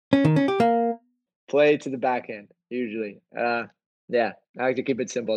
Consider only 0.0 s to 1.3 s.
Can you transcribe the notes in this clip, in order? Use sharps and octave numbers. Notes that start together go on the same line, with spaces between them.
C#4
D#3
C#4
G4
A#3